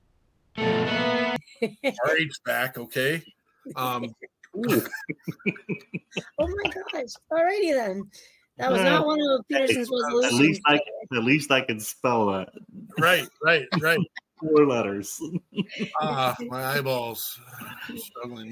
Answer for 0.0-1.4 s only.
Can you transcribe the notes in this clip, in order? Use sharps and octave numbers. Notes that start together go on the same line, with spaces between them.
B2 F3 A3 A4
A#3 B3 E5